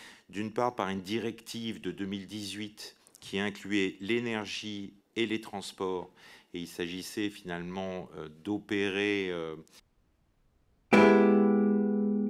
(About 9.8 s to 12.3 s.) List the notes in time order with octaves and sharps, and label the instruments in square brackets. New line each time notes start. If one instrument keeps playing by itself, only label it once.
[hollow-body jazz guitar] G#3 B3 E4 G4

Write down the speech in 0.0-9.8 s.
d'une part par une directive de 2018 qui incluait l'énergie et les transports, et il s'agissait finalement euh, d'opérer euh,